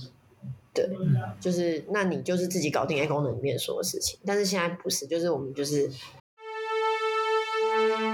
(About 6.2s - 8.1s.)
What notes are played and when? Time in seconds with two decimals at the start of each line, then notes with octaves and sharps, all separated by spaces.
6.37 A4
7.61 A3 A4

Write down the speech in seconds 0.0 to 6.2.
对，就是那你就是自己搞定 A 功能里面所有事情，但是现在不是，就是我们就是，